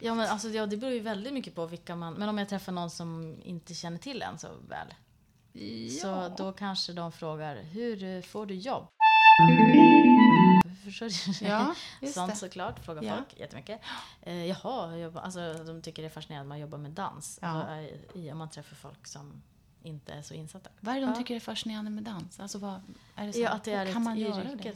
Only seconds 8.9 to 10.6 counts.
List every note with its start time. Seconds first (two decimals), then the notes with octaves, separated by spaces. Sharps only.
9.00 A5
9.39 E3 A5
9.48 B3
9.58 A3
9.68 B3
9.73 D4
9.77 E4 A5
9.91 D4
10.04 B3
10.17 A3 B5
10.30 E3 B5
10.36 F#3 A5